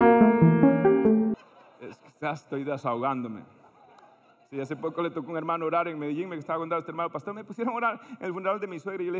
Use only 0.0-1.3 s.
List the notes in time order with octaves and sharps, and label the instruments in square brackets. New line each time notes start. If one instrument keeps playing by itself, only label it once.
[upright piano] A#3 [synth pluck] F#4
[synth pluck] A3
E3
C#4
G4
A3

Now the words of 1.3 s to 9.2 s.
es estoy desahogándome. Sí, hace poco le tocó a un hermano orar en Medellín, me estaba contando este hermano, pastor, me pusieron a orar en el funeral de mi suegra y yo le